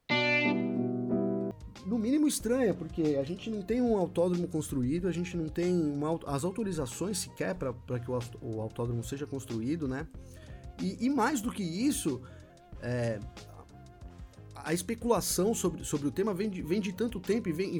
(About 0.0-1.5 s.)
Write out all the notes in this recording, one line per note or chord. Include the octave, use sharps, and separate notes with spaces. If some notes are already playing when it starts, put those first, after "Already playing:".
B2 D4
G3 B3 E4
B2
G3 B3 E4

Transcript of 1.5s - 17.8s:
no mínimo estranha, porque a gente não tem um autódromo construído, a gente não tem uma, as autorizações sequer para que o, o autódromo seja construído, né? E, e mais do que isso, é, a especulação sobre, sobre o tema vem de, vem de tanto tempo e vem, e